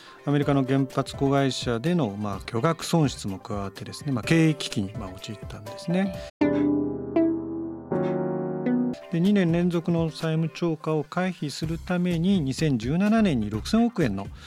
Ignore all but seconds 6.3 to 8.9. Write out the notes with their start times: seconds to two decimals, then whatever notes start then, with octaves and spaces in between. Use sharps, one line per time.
6.41 E2 C3 E3 G#3 D4
7.16 E4
7.91 D#3 F#3 A#3 C#4 F4
8.66 B3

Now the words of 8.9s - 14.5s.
で2年連続の債務超過を回避するために2017年に6000億円の